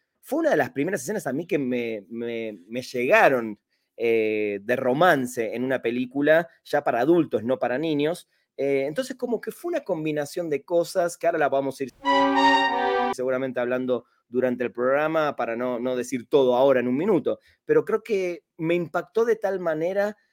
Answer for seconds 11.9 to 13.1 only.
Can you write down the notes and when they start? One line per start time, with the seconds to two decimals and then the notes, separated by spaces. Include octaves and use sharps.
12.05 C#4 G4 B5
12.37 A#5
12.69 B3 G4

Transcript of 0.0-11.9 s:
Fue una de las primeras escenas a mí que me, me, me llegaron eh, de romance en una película ya para adultos, no para niños. Eh, entonces, como que fue una combinación de cosas que ahora la vamos a ir